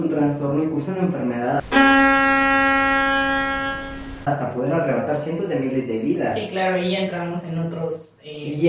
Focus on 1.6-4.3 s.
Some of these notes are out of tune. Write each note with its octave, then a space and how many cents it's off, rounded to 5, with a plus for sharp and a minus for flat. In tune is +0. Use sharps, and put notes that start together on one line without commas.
C#4 -30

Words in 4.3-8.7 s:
hasta poder arrebatar cientos de miles de vidas. Sí, claro, y ya entramos en otros... eh, Y